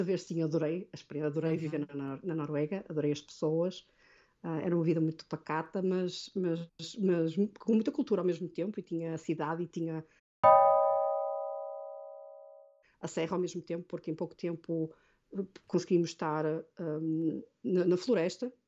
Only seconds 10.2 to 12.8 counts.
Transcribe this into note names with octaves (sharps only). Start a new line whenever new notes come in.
C#5 D#5 G5 B5 D#6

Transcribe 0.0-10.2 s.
vez sim adorei, adorei uhum. viver na, na Noruega, adorei as pessoas, Uh, era uma vida muito pacata, mas, mas, mas com muita cultura ao mesmo tempo, e tinha a cidade e tinha